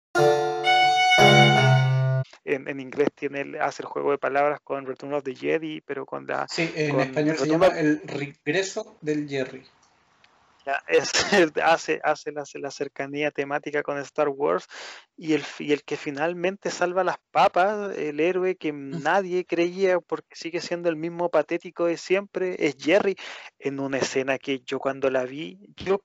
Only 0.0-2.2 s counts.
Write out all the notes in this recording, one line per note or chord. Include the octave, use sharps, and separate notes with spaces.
D3 F4
F#5
C#2 G3 G#3
C3